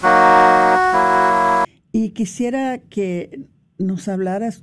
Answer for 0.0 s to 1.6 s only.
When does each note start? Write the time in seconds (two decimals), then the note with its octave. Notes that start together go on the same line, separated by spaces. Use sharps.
0.03 F#3 A#3 D#4 F#4
0.93 F#3 A#3 E4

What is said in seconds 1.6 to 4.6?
Y quisiera que nos hablaras